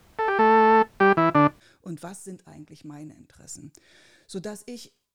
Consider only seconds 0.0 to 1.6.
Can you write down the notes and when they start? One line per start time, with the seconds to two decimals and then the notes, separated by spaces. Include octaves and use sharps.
0.19 A4
0.28 G4
0.39 A3 A4
1.00 G3 G4
1.17 E3 E4
1.35 D3 D4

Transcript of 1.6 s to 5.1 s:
und was sind eigentlich meine Interessen? Sodass ich